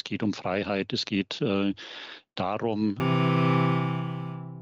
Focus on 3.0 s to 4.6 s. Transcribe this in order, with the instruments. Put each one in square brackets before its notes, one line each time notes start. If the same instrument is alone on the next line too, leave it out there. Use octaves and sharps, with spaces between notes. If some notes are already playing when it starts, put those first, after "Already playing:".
Already playing: [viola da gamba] C3 E3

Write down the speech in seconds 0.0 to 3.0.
geht um Freiheit, es geht äh, darum,